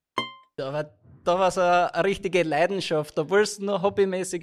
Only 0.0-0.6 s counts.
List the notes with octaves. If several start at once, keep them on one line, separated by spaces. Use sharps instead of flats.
C6